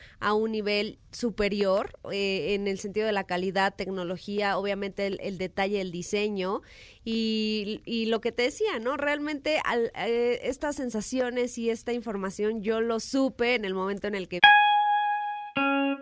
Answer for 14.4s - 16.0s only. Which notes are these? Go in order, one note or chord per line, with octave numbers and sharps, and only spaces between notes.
G#5
C#4